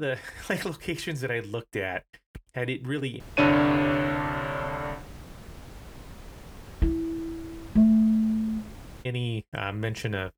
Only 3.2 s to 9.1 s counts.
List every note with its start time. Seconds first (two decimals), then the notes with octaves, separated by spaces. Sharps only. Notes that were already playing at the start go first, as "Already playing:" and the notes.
3.37 C2 G2 D3 D4 C#5 D#7
6.82 E4
7.75 A3